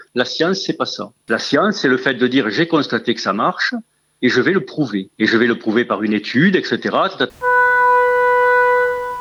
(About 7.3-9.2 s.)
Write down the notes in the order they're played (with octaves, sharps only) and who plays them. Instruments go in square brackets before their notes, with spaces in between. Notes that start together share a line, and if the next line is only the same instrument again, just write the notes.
[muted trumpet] B4